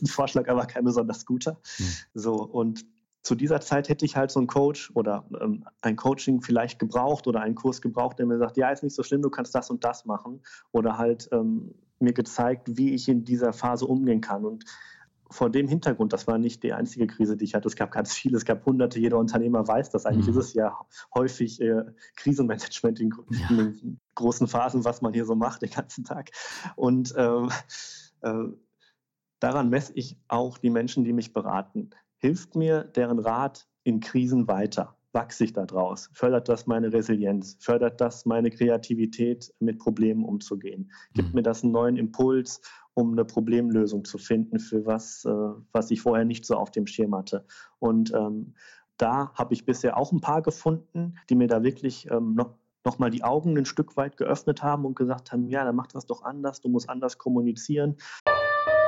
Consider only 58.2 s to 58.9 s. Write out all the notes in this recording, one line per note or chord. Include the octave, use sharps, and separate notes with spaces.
D5
D#5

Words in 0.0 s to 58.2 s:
ein Vorschlag, aber kein besonders guter. So, und zu dieser Zeit hätte ich halt so einen Coach oder ähm, ein Coaching vielleicht gebraucht oder einen Kurs gebraucht, der mir sagt, ja, ist nicht so schlimm, du kannst das und das machen. Oder halt ähm, mir gezeigt, wie ich in dieser Phase umgehen kann. Und vor dem Hintergrund, das war nicht die einzige Krise, die ich hatte. Es gab ganz viele, es gab hunderte, jeder Unternehmer weiß das. Eigentlich mhm. ist es ja häufig äh, Krisenmanagement in, ja. in, großen Phasen, was man hier so macht den ganzen Tag. Und äh, äh, daran messe ich auch die Menschen, die mich beraten hilft mir deren Rat in Krisen weiter? Wachse ich da draus? Fördert das meine Resilienz? Fördert das meine Kreativität, mit Problemen umzugehen? Gibt mhm. mir das einen neuen Impuls, um eine Problemlösung zu finden für was, äh, was ich vorher nicht so auf dem Schirm hatte? Und ähm, da habe ich bisher auch ein paar gefunden, die mir da wirklich ähm, noch nochmal die Augen ein Stück weit geöffnet haben und gesagt haben, ja, dann mach das doch anders, du musst anders kommunizieren,